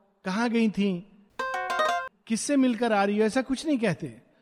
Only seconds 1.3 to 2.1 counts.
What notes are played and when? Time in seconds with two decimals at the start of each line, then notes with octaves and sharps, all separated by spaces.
1.39 C5
1.54 F#4
1.70 C5 F5
1.79 D#5
1.85 C5 F5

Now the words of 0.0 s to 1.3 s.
कहाँ गई थी?